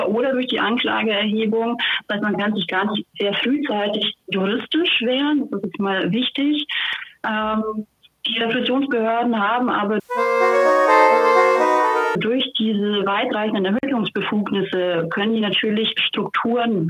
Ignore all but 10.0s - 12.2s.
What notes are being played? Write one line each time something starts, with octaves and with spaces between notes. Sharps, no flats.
B4
A#3 C5
F#4
C#5
D#4
A4 C5
A#3
C5
F#4
D#4 B4
A4
A#4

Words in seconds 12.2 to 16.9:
durch diese weitreichenden Ermittlungsbefugnisse können die natürlich Strukturen